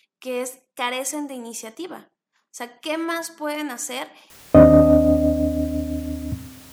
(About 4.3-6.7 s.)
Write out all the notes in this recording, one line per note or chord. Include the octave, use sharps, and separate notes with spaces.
D#2 C4 D4 D#5